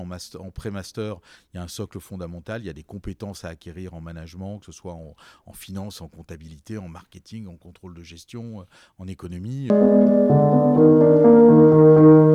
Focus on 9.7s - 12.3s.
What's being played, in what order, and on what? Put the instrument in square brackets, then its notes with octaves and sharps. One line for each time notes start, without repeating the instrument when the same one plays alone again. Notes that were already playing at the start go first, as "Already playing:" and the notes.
Already playing: [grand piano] G#3 [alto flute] D5
[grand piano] B3
G#3
D3
B3
[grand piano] D#3 [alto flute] A#4
[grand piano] D4
A#3
D#3
D#3
D#3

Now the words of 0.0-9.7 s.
En, pré-master, il y a un socle fondamental. Il y a des compétences à acquérir en management, que ce soit en, finance, en comptabilité, en marketing, en contrôle de gestion, euh, en économie.